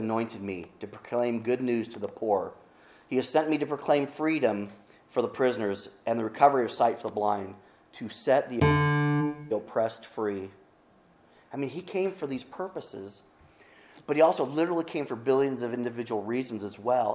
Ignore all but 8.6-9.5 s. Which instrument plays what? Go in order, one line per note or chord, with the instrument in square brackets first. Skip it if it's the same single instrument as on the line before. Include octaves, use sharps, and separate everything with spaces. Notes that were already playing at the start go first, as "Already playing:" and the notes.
[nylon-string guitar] D3